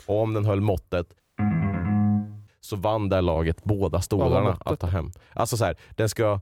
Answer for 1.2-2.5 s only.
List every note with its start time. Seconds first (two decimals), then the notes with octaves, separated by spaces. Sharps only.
1.39 G#2
1.51 E2
1.62 G2
1.73 F2
1.85 G#2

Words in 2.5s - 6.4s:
så vann det laget båda stolarna att ta hem. Alltså så här, den